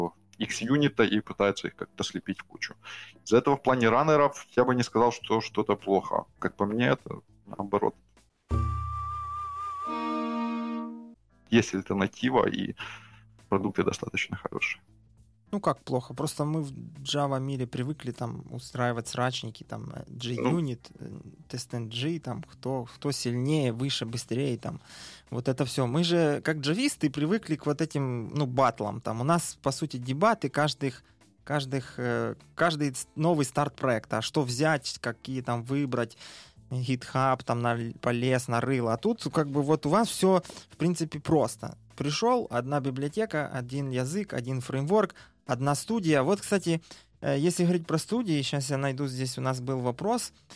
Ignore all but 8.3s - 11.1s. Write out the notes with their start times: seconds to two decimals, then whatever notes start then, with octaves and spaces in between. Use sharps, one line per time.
8.51 D#2 A2 D6
9.88 A#3 D#4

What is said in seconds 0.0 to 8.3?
XUnit и пытаются их как-то слепить в кучу. Из-за этого в плане раннеров я бы не сказал, что что-то плохо. Как по мне, это наоборот.